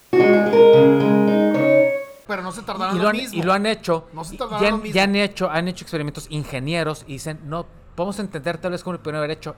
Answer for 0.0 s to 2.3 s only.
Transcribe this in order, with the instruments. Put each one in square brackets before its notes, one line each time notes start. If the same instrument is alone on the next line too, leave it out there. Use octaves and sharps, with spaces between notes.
[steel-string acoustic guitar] F#4
G#3
G#4
G#3
A#4
C#3
G#3
D#4
C#3 C#5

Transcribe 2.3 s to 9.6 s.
pero no se tardaron y, lo lo han, mismo. y lo han hecho. No se tardaron lo mismo. ya han hecho, han hecho experimentos ingenieros y dicen, no, podemos entender tal vez cómo lo pudieron haber hecho.